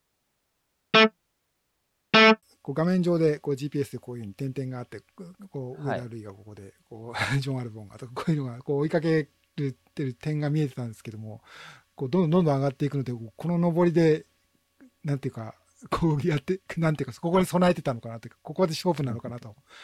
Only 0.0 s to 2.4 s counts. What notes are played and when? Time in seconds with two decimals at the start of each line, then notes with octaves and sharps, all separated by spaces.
0.95 A3
2.15 A3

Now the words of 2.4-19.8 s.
こう画面上でこう GPS でこういうふうに点々があって、こう、はい上田類がここで、こう、 ジョン・アルボンがとか、こういうのが、こう追いかけるってる点が見えてたんですけども、こう、どんどんどん上がっていくので、この上りで、なんていうか、こうやって、なんていうか、ここに備えてたのかなと。いうか、ここで勝負なのかなと